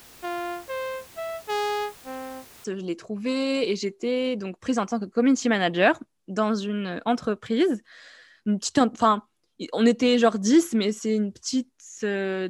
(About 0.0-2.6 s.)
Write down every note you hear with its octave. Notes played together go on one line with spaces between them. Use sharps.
F4
C5
E5
G#4
C4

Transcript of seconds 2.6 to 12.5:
je l'ai trouvée et j'étais donc prise en tant que community manager dans une entreprise. Une petite, en- enfin, on était genre 10, mais c'est une petite euh,